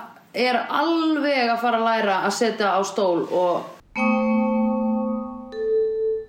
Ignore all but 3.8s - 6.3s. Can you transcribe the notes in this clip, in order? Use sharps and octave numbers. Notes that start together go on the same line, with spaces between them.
A3 B3 C5 G5 C#6 D#6
A4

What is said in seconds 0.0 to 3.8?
er alveg að fara að læra að setja á stól og